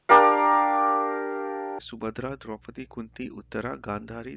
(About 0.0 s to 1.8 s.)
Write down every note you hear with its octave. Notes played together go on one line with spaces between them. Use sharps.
D4 G4 A#4 F5